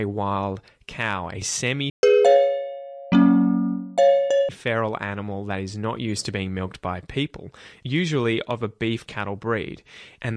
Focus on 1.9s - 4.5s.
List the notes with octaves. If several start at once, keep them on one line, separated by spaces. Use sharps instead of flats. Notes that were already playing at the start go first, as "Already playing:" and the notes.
G#4 B4
C#5 F5
F#3 A#3 C#4
C#5 F5
C#5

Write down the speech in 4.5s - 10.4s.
feral animal that is not used to being milked by people, usually of a beef cattle breed, and